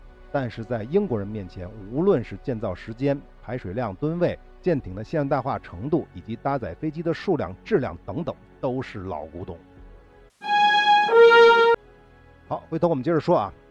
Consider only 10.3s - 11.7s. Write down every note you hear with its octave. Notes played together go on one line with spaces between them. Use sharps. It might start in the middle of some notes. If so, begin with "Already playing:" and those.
G#5
A#4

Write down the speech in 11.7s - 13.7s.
好，回头我们接着说啊。